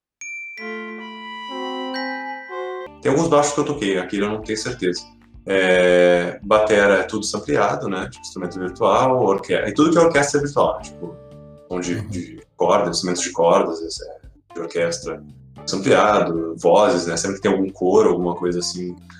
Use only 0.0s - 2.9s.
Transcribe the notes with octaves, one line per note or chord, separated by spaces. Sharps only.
D7
A3 F4 B6
B5
C4 F#4
G#5 G6 A#6 B6
F#4 C5 C6